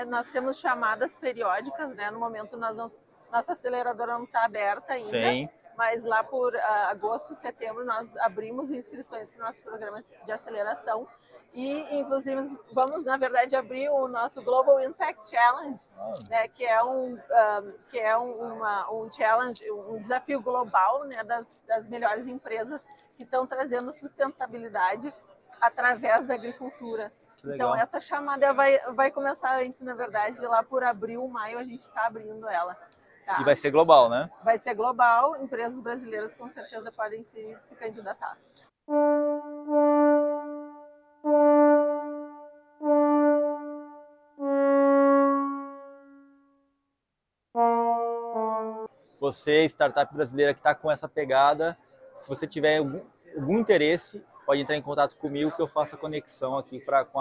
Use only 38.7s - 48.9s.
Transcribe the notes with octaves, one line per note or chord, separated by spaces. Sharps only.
D4
D4
D4
D4
C#4
A#3
A3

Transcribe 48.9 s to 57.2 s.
Você, startup brasileira que está com essa pegada, se você tiver algum, algum, interesse, pode entrar em contato comigo que eu faço a conexão aqui pra, com